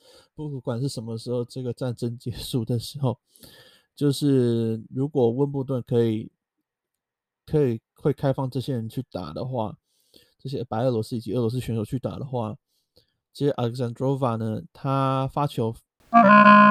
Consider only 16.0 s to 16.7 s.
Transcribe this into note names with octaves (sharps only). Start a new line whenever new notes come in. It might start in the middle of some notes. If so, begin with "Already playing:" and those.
A#3
G3
G#3
G#3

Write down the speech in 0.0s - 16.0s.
不管是什么时候，这个战争结束的时候，就是如果温布顿可以可以会开放这些人去打的话，这些白俄罗斯以及俄罗斯选手去打的话，其实 Alexandrova 呢，他发球